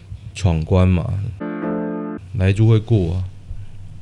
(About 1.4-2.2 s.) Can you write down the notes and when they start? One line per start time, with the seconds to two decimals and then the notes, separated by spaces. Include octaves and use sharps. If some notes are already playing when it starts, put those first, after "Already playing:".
Already playing: F3 A3 D4
1.62 F3 A3 D4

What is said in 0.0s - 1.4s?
闯关嘛？